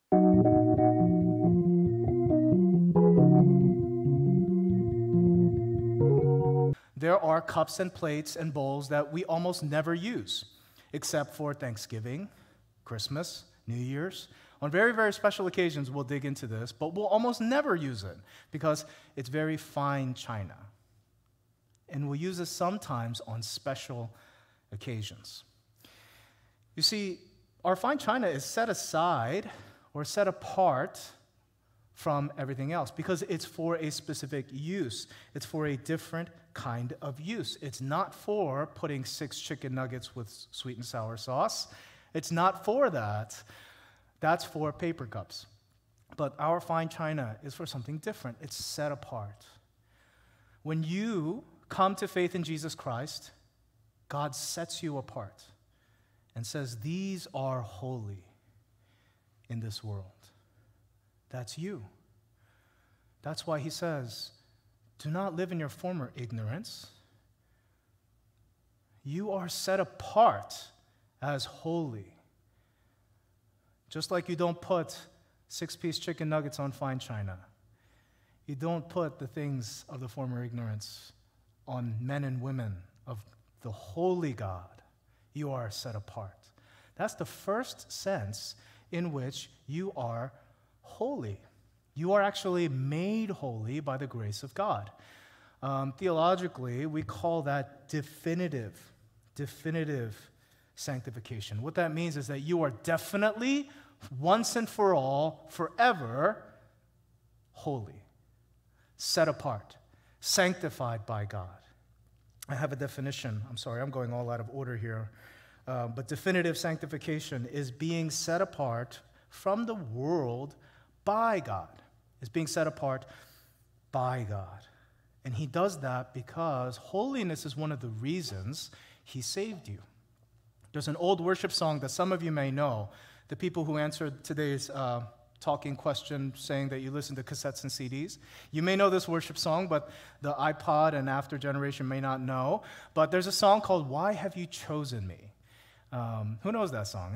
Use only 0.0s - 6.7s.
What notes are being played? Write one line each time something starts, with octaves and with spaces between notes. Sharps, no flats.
F#3 D#4 F#4
A#2
D#4 F#4
A#2
A#2 D#4 F#4
F3
A#2
F3 F4
F3
A#2
B2 F4
B2 D#4
F#3 F4
F3
F3 G#4 B4
C#3 D#4 F#4
F#3 F4
B2
B2
C#3
F#3
F#3
A#2
A#2
F3
A#2
A#2
A#2
C#3 A#4
G#4
C#3 F#4 A#4
C#3